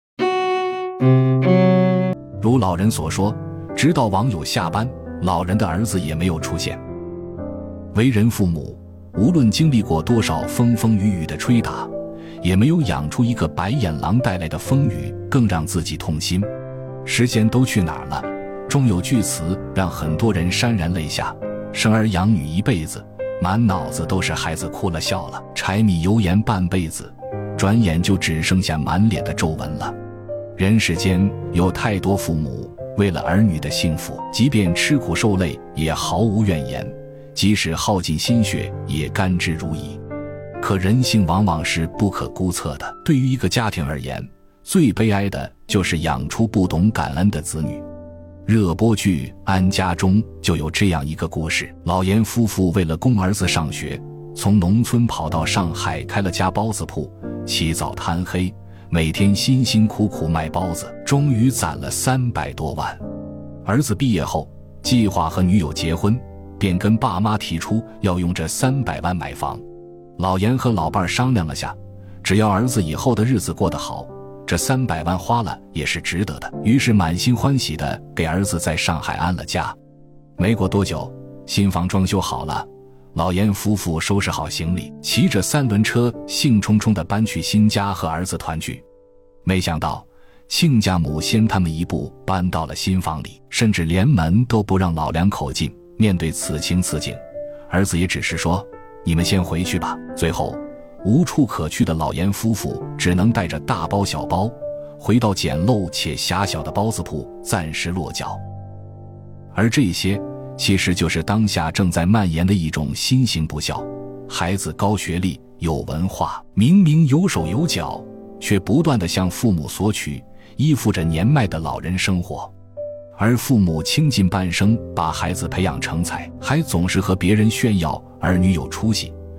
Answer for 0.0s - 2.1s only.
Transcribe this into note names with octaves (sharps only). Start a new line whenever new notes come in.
F#4
C3
F#3